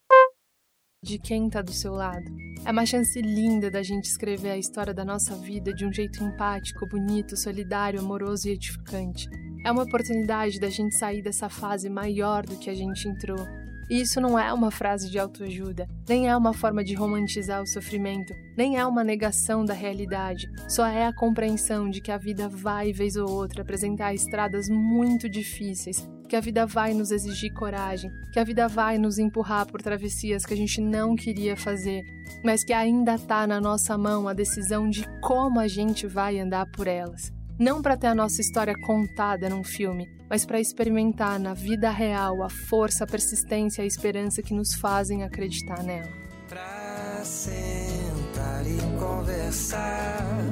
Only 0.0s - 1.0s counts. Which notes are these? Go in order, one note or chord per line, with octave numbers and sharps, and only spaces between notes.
C5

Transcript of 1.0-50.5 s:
de quem está do seu lado. É uma chance linda da gente escrever a história da nossa vida de um jeito empático, bonito, solidário, amoroso e edificante. É uma oportunidade da gente sair dessa fase maior do que a gente entrou. E isso não é uma frase de autoajuda, nem é uma forma de romantizar o sofrimento, nem é uma negação da realidade. Só é a compreensão de que a vida vai, vez ou outra, apresentar estradas muito difíceis que a vida vai nos exigir coragem, que a vida vai nos empurrar por travessias que a gente não queria fazer, mas que ainda está na nossa mão a decisão de como a gente vai andar por elas. Não para ter a nossa história contada num filme, mas para experimentar na vida real a força, a persistência e a esperança que nos fazem acreditar nela. Pra sentar e conversar,